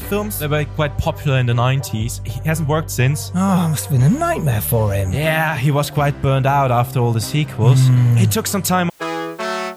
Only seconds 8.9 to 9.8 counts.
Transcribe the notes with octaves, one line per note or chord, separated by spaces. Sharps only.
E3 G#4
F#3 A3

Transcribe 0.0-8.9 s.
films. They were quite popular in the 90s. He hasn't worked since. Oh, must have been a nightmare for him. Yeah, he was quite burned out after all the sequels. Mm. He took some time